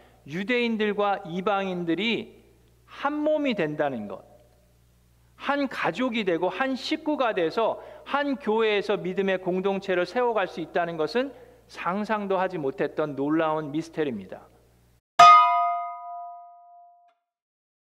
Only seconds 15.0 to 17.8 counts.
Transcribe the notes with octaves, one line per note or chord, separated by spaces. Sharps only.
F5 B5 D#6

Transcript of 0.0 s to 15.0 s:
유대인들과 이방인들이 한 몸이 된다는 것. 한 가족이 되고 한 식구가 돼서 한 교회에서 믿음의 공동체를 세워갈 수 있다는 것은 상상도 하지 못했던 놀라운 미스테리입니다.